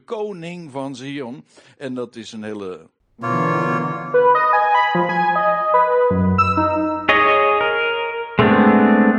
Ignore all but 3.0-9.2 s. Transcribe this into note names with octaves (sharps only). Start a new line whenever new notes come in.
B2 D3 E3 A#3 F4 C#5
B4
D#5
G#5
B5
F3
G#5
D#5
B4
F#2
E6
D#4
G#4 C#5 D#5
A#4
G#3 A3 B3 C4 D4